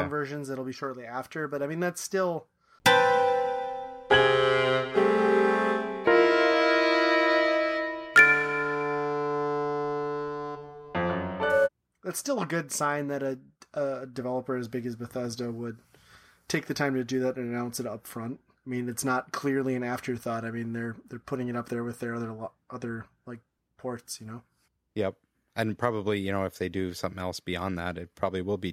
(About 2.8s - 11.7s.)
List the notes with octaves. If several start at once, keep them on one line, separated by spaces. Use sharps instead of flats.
C4 B4 G5 A5
C3 G#4 G#6 F#7
G3 A3 C4 G4 G#4
E4 F4 A#4 D#5
D3 F6 A6 D7
F2
F#2
A4 D5 F#6
C#5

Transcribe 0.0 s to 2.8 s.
One versions. It'll be shortly after, but I mean that's still